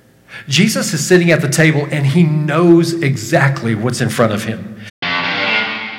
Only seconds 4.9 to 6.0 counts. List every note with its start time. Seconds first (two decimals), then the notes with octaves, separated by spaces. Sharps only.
5.03 F2
5.24 G2
5.34 G2
5.44 A2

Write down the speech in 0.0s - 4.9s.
Jesus is sitting at the table and he knows exactly what's in front of him.